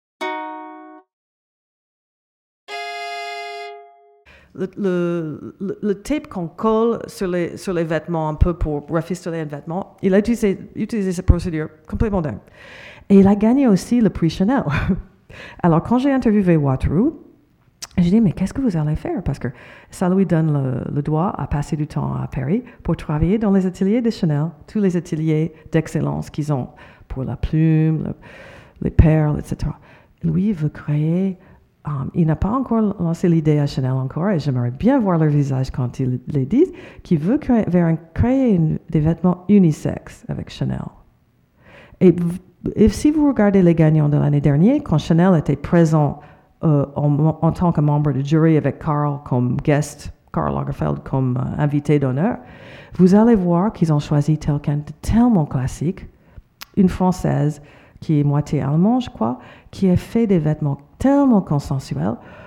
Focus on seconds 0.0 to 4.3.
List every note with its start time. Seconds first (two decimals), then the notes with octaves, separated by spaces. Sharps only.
0.21 D#4 F#4
2.68 G#4 F5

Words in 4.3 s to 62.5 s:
le, tape qu'on colle sur les, sur les vêtements un peu pour rafistoler un vêtement. Il a utilisé, utilisé cette procédure complètement dingue. Et il a gagné aussi le prix Chanel. Alors, quand j'ai interviewé Wataru, j'ai dit, mais qu'est-ce que vous allez faire? Parce que ça lui donne le, le droit à passer du temps à Paris pour travailler dans les ateliers de Chanel, tous les ateliers d'excellence qu'ils ont pour la plume, le- les perles, etc. Lui veut créer, um, il n'a pas encore lancé l'idée à Chanel encore, et j'aimerais bien voir leur visage quand ils les disent, qu'il veut créer, créer des vêtements unisexes avec Chanel. Et si vous regardez les gagnants de l'année dernière, quand Chanel était présent euh, en, tant que membre de jury avec Carl comme guest, Karl Lagerfeld comme euh, invité d'honneur, vous allez voir qu'ils ont choisi quelqu'un de tellement classique, une Française qui est moitié allemande, je crois, qui a fait des vêtements tellement consensuels